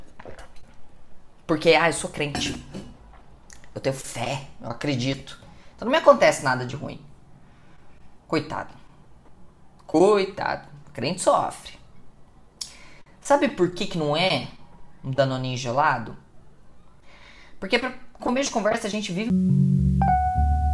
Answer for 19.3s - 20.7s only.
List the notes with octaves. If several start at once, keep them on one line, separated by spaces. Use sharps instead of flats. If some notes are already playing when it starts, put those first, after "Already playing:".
Already playing: F#3
C#3
C#2
G5
D2 F#5
D2